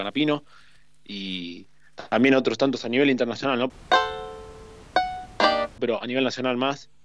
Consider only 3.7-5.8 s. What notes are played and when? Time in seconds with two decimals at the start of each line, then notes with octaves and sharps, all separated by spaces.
3.92 A4 C5 F#5
4.96 F#5
5.40 A#3 D4 D#4 G4 D5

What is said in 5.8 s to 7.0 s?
Pero a nivel nacional más.